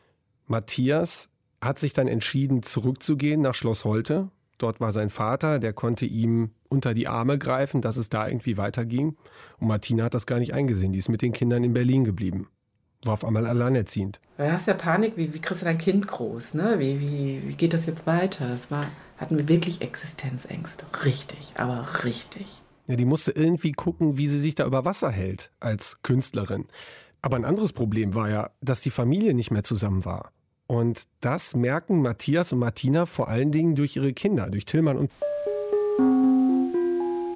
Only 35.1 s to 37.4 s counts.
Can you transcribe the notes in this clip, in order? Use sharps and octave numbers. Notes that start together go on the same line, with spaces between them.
D5
G#4
G#4
C4
C4
F4
F4
G#5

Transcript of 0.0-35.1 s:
Matthias hat sich dann entschieden, zurückzugehen nach Schloss Holte, Dort war sein Vater, der konnte ihm unter die Arme greifen, dass es da irgendwie weiterging. Und Martina hat das gar nicht eingesehen. Die ist mit den Kindern in Berlin geblieben. War auf einmal alleinerziehend. Du hast ja Panik, wie, wie kriegst du dein Kind groß? Ne? Wie, wie, wie geht das jetzt weiter? Das war, hatten wir wirklich Existenzängste. Richtig, aber richtig. Ja, die musste irgendwie gucken, wie sie sich da über Wasser hält als Künstlerin. Aber ein anderes Problem war ja, dass die Familie nicht mehr zusammen war. Und das merken Matthias und Martina vor allen Dingen durch ihre Kinder, durch Tillmann und